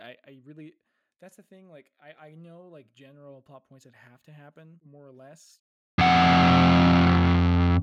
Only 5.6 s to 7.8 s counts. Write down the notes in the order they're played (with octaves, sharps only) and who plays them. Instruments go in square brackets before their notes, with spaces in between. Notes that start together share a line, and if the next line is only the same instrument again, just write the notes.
[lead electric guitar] F2 F#5